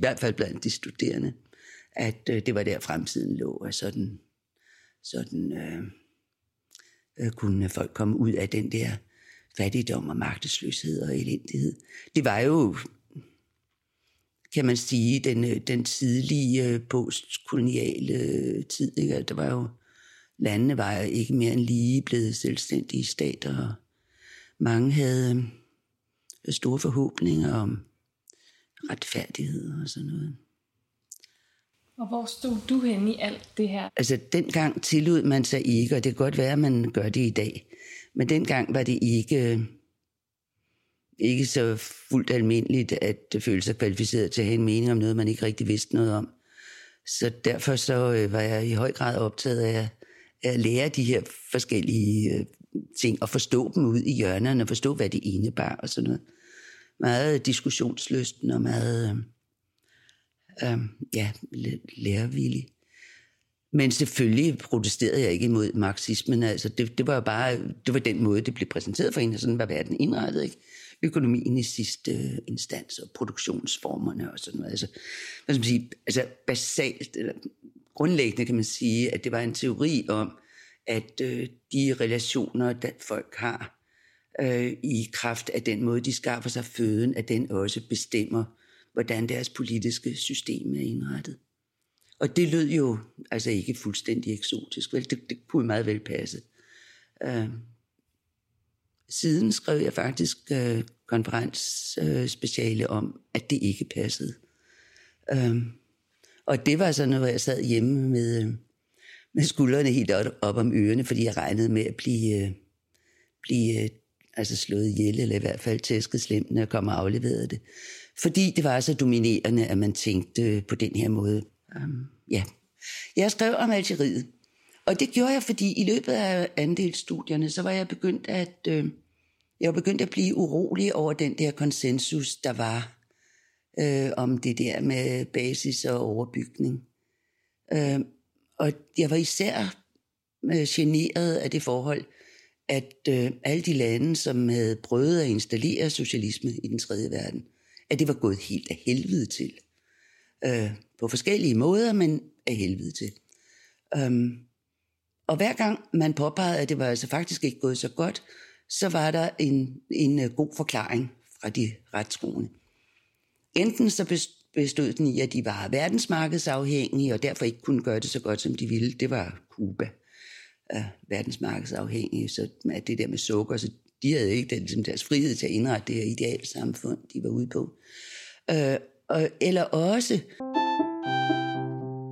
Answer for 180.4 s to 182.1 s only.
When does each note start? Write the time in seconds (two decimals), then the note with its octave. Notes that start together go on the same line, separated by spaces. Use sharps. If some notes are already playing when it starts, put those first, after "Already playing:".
Already playing: C4
180.55 E4 A5
180.79 E4
181.05 C3 G5
181.29 E4
181.54 C3
181.81 C3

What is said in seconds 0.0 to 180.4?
hvert fald blandt de studerende, at øh, det var der fremtiden lå, og sådan, sådan øh, øh, kunne folk komme ud af den der fattigdom og magtesløshed og elendighed. Det var jo, kan man sige, den, øh, den tidlige øh, postkoloniale tid. Ikke? Der var jo, landene var ikke mere end lige blevet selvstændige stater, og mange havde øh, store forhåbninger om retfærdighed og sådan noget. Og hvor stod du hen i alt det her? Altså, dengang tillod man sig ikke, og det kan godt være, at man gør det i dag. Men dengang var det ikke, ikke så fuldt almindeligt, at føle sig kvalificeret til at have en mening om noget, man ikke rigtig vidste noget om. Så derfor så øh, var jeg i høj grad optaget af at lære de her forskellige øh, ting, og forstå dem ud i hjørnerne, og forstå, hvad det indebar og sådan noget. Meget diskussionslysten og meget øh, øh, ja, lærevillig. Men selvfølgelig protesterede jeg ikke imod marxismen. Altså, det, det var bare det var den måde, det blev præsenteret for en, og sådan var verden indrettet. Ikke? Økonomien i sidste øh, instans, og produktionsformerne og sådan noget. Altså, hvad skal man sige, altså basalt, eller grundlæggende kan man sige, at det var en teori om, at øh, de relationer, der folk har, øh, i kraft af den måde, de skaffer sig føden, at den også bestemmer, hvordan deres politiske system er indrettet. Og det lød jo altså ikke fuldstændig eksotisk, vel? Det, det kunne meget vel passe. Øh, siden skrev jeg faktisk øh, konferensspeciale øh, om, at det ikke passede. Øh, og det var sådan noget, hvor jeg sad hjemme med, øh, med skuldrene helt op, op om ørerne, fordi jeg regnede med at blive, øh, blive øh, altså slået ihjel, eller i hvert fald tæsket slemt, når jeg kom og afleverede det. Fordi det var så dominerende, at man tænkte på den her måde. Um, ja. Jeg skrev om Algeriet, og det gjorde jeg, fordi i løbet af andelsstudierne, så var jeg begyndt at, øh, jeg var begyndt at blive urolig over den der konsensus, der var øh, om det der med basis og overbygning. Øh, og jeg var især øh, generet af det forhold, at øh, alle de lande, som havde prøvet at installere socialisme i den tredje verden, at det var gået helt af helvede til. Øh, på forskellige måder, men af helvede til. Øhm, og hver gang man påpegede, at det var altså faktisk ikke gået så godt, så var der en, en øh, god forklaring fra de retstroende. Enten så bestod den i, at de var verdensmarkedsafhængige, og derfor ikke kunne gøre det så godt, som de ville. Det var Cuba, øh, verdensmarkedsafhængige, så at det der med sukker, så de havde ikke den, ligesom deres frihed til at indrette det her ideal samfund, de var ude på. Øh, og, eller også,